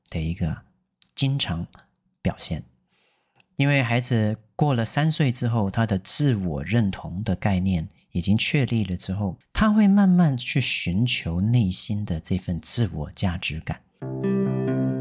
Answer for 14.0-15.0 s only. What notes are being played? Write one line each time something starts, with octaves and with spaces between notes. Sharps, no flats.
C2
G3
C2
C3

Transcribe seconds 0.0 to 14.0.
的一个经常表现。因为孩子过了三岁之后，他的自我认同的概念。已经确立了之后，他会慢慢去寻求内心的这份自我价值感，